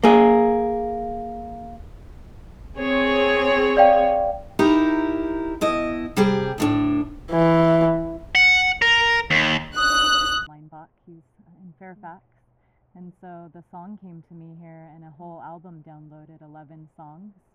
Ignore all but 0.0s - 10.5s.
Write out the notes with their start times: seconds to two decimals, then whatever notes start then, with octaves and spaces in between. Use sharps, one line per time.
0.04 A#3 G#4
2.76 C4 G#4 C#5
3.77 D5 F5 G5
4.59 D#4 E4 G4 A#4
5.61 B2 E4 D#5
6.16 C3 G3 G4 G#4
6.58 D2 A2 D4
7.32 E3
8.35 F#5
8.82 A#4
9.30 D#2
9.77 D#6 F#6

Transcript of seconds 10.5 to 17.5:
Leinbach. He's in Fairfax. And so the song came to me here, and a whole album downloaded 11 songs.